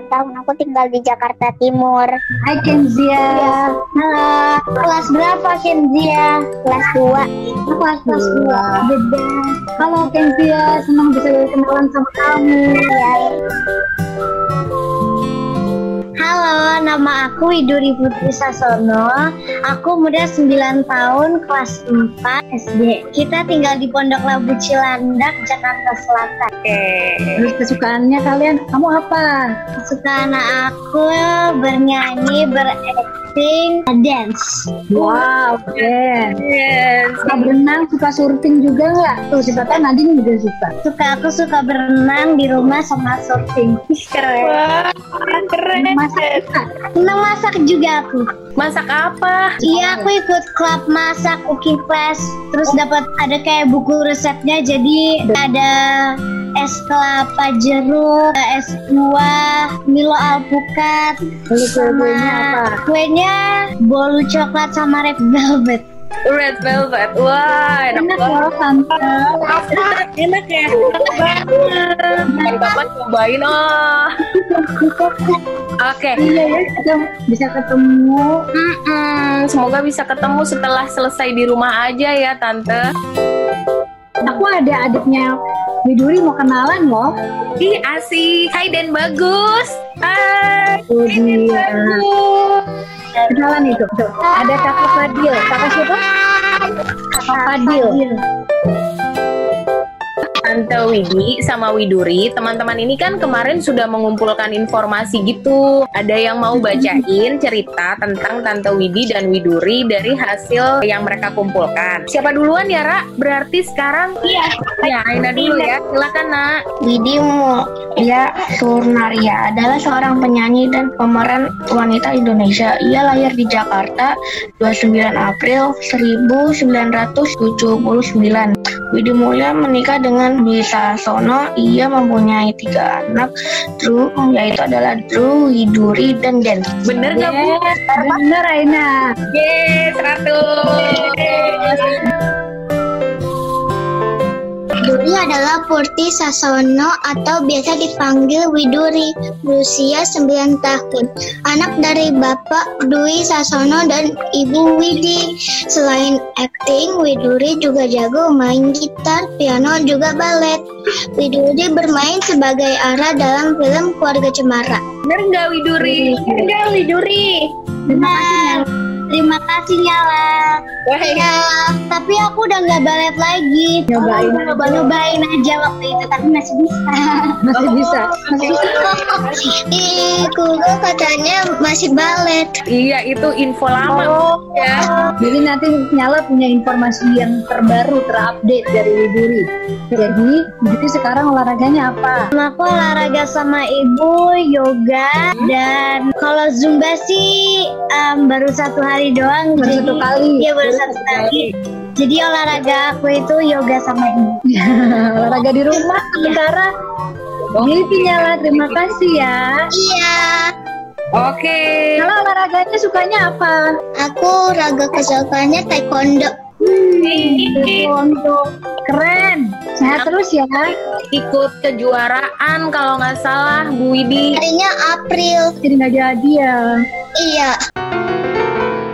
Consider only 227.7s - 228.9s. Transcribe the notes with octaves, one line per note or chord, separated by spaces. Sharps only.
C3 F#4
A3 F4
E3 F#4
C4
A4
C3 A#4
A3 B4
E3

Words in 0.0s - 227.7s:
tahun. Aku tinggal di Jakarta Timur. Hai Kenzia. Halo, kelas berapa Kenzia? Kelas 2. Kelas kelas dua. Beda. Halo Kenzia, senang bisa kenalan sama kamu. Iya. Halo, nama aku Widuri Putri Sasono. Aku muda 9 tahun, kelas 4 SD. Kita tinggal di Pondok Labu Cilandak, Jakarta Selatan. Oke. Terus kesukaannya kalian, kamu apa? Kesukaan aku bernyanyi, berakting, dance. Wow, keren. Yes. Suka berenang, suka surfing juga nggak? Tuh, sifatnya Nadine juga suka. Suka aku suka berenang di rumah sama surfing. Ih, Keren. Wah, keren. Masak. Senang masak juga aku. Masak apa? Iya, aku ikut klub masak cooking class. Terus dapat ada kayak buku resepnya. Jadi ada es kelapa jeruk, es buah, Milo alpukat, apa? kuenya bolu coklat sama red velvet. Red velvet. Wah, enak Enak banget. loh, tante. Enak ya. Enak banget. Kapan cobain oh. Oke. Iya ya, kita bisa ketemu. Mm-mm. semoga bisa ketemu setelah selesai di rumah aja ya tante. Aku ada adiknya Widuri mau kenalan loh. Ih asik, hai dan bagus. Hai. Oh dia. Kenalan itu. Ada kakak Fadil. Kakak siapa? Kakak Fadil. Tante Widi sama Widuri, teman-teman ini kan kemarin sudah mengumpulkan informasi gitu. Ada yang mau bacain cerita tentang Tante Widi dan Widuri dari hasil yang mereka kumpulkan. Siapa duluan ya, Ra? Berarti sekarang Iya. Ya, Aina dulu ya. Silakan, Nak. Widi Mulia Surnaria adalah seorang penyanyi dan pemeran wanita Indonesia. Ia lahir di Jakarta 29 April 1979. Widi Mulia menikah dengan Dwi Sasono. Ia mempunyai tiga anak, Drew, yaitu adalah Drew, Widuri, dan Den. Bener nggak, Bu? Bener Aina. Yeay, 100. Widuri adalah Purti Sasono atau biasa dipanggil Widuri, berusia 9 tahun. Anak dari Bapak Dwi Sasono dan Ibu Widi. Selain akting, Widuri juga jago main gitar, piano, juga balet. Widuri bermain sebagai Ara dalam film Keluarga Cemara. Bener nggak, Widuri? Bener nggak, Widuri? Nel. Terima kasih Nyala. Wah, Ya, tapi aku udah nggak balet lagi. Nyobain Aku nyoba nyobain aja waktu itu, tapi masih bisa. Masih bisa. Masih bisa. Ih, Google katanya masih balet. Iya, itu info lama ya. Jadi nanti Nyala punya informasi yang terbaru, terupdate dari Widuri. Jadi, Widuri sekarang olahraganya apa? Aku olahraga sama ibu, yoga, dan kalau zumba sih em, baru satu hari doang. Baru satu kali. Iya baru satu kali. Jadi olahraga aku itu yoga sama ibu. olahraga di rumah sementara. Gitu Nyala, terima kasih ya. Iya. Oke. Nyala olahraganya sukanya apa? Aku raga kesukaannya taekwondo. Untuk keren, sehat terus ya. Ikut kejuaraan kalau nggak salah, Bu Widi. Harinya April. Jadi nggak jadi ya. Iya,